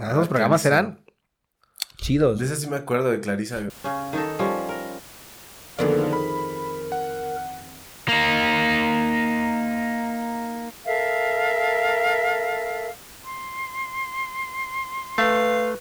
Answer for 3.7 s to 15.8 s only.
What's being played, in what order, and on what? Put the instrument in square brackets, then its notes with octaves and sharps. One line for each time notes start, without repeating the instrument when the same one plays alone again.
[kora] C#3 C#4
D#3 D#4 A4
F3 G3 C#4
A#4
[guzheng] F2 D#3 G#4 [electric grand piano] D3 B3 D5 [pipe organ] A#3 A#4
[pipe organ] A#4 [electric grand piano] B5
[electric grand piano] F#5
[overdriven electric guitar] A#3 D#4
[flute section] A4 A#4 E5 F5
[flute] C6
[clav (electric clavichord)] A3 [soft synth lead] B4 [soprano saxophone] F5